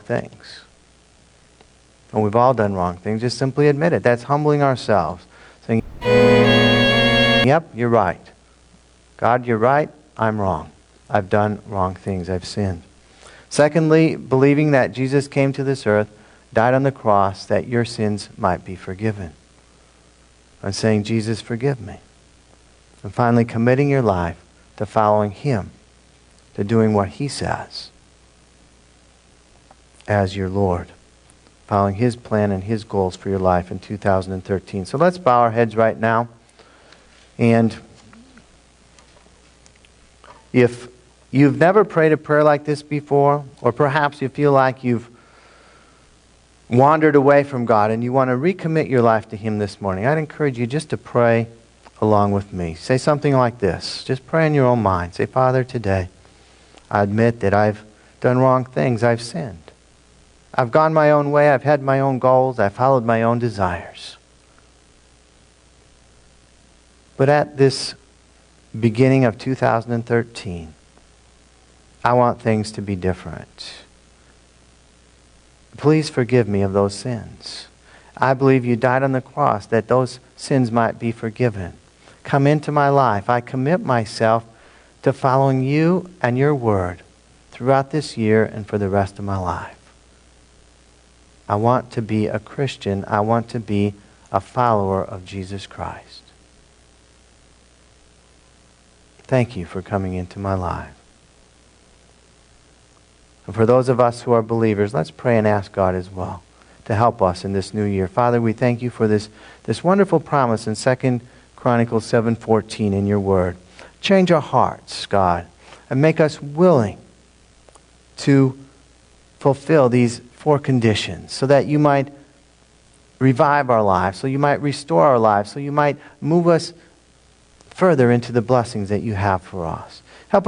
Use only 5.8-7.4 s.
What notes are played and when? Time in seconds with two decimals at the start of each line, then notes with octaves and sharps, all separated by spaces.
6.03 A#2 G#3 B3 B4
6.46 C#5
6.88 B2 A#3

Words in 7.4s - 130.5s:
yep, you're right. God, you're right. I'm wrong. I've done wrong things. I've sinned. Secondly, believing that Jesus came to this earth, died on the cross, that your sins might be forgiven. And saying, Jesus, forgive me. And finally, committing your life to following Him, to doing what He says as your Lord, following His plan and His goals for your life in 2013. So let's bow our heads right now. And if you've never prayed a prayer like this before, or perhaps you feel like you've wandered away from God and you want to recommit your life to Him this morning, I'd encourage you just to pray along with me. Say something like this. Just pray in your own mind. Say, Father, today I admit that I've done wrong things. I've sinned. I've gone my own way. I've had my own goals. I've followed my own desires. But at this beginning of 2013, I want things to be different. Please forgive me of those sins. I believe you died on the cross that those sins might be forgiven. Come into my life. I commit myself to following you and your word throughout this year and for the rest of my life. I want to be a Christian. I want to be a follower of Jesus Christ. Thank you for coming into my life. And for those of us who are believers, let's pray and ask God as well to help us in this new year. Father, we thank you for this, this wonderful promise in 2 Chronicles 7:14 in your word. Change our hearts, God, and make us willing to fulfill these four conditions so that you might revive our lives, so you might restore our lives, so you might move us further into the blessings that you have for us. Help